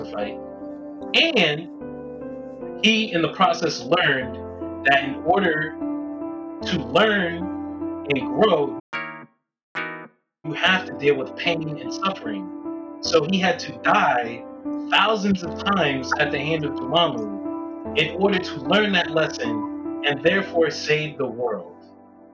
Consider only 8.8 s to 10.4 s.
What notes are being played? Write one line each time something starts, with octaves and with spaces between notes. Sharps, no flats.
D#3 A#3 E4 A#4 C#5
E3 B3 D#4 F#4 A#4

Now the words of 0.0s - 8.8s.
fight. And he in the process learned that in order to learn and grow,